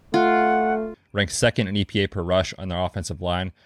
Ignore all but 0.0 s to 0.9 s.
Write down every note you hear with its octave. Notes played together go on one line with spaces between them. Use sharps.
A3 F4 F#5